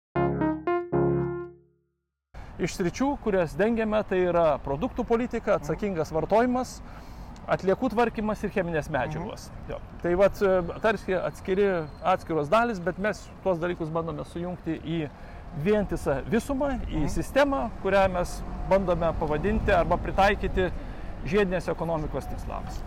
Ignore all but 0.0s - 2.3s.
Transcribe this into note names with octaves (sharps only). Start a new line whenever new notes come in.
C#2 C#3 F3 F4
D#4
F4
C#2 C#3 F3 F4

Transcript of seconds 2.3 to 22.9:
iš sričių, kurias dengiame, tai yra produktų politika, atsakingas vartojimas, atliekų tvarkymas ir cheminės medžiagos. Jo. Tai vat, e, tarsi atskiri, atskiros dalis, bet mes tuos dalykus bandome sujungti į vientisą visumą, į sistemą, kurią mes bandome pavadinti arba pritaikyti žiedinės ekonomikos tikslams.